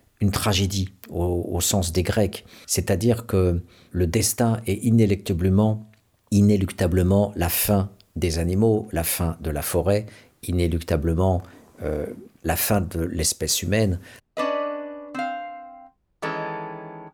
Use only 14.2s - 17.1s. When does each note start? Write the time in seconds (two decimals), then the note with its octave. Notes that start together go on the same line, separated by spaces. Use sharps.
14.37 C#4 D4 B4 D#5
15.14 C4 F5
16.22 D#3 E3 G#3 C#4 A4